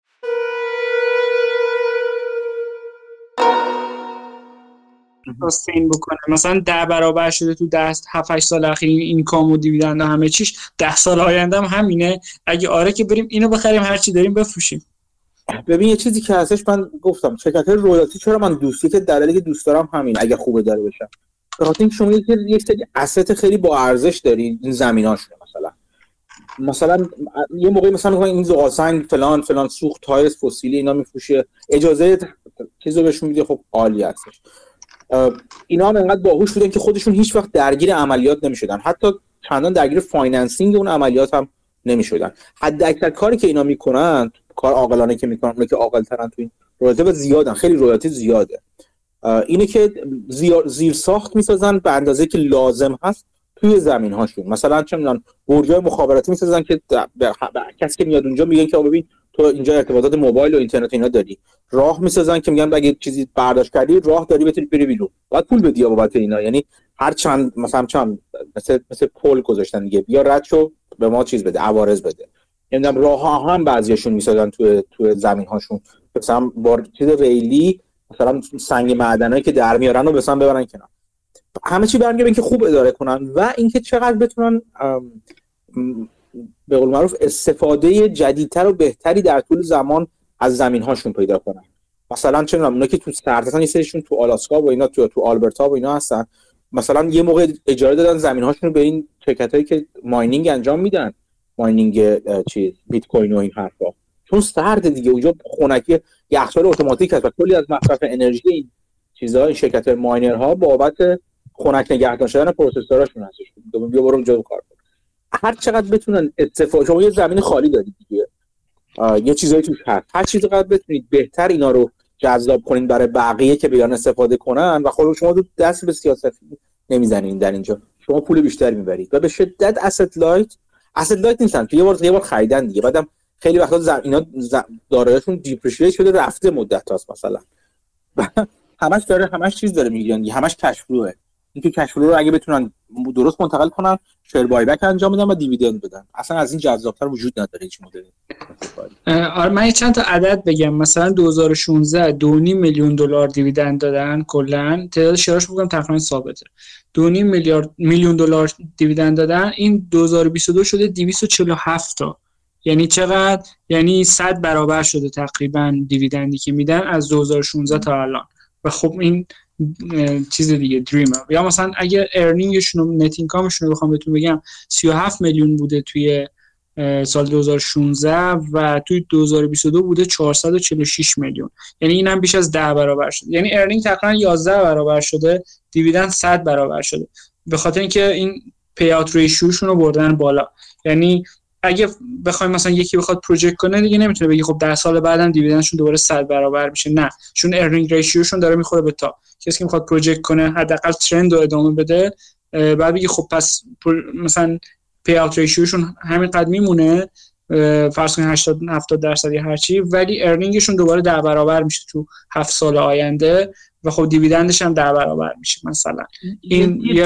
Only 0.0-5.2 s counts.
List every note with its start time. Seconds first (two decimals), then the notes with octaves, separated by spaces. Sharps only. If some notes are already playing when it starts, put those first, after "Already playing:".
0.24 A#4 B4
3.38 B3 F#4 A#4